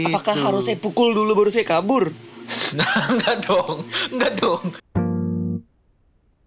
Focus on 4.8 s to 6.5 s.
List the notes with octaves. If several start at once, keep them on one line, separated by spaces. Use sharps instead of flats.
G2 F3 A#3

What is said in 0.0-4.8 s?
apakah harus saya pukul dulu baru saya kabur? Nah, enggak dong, enggak dong,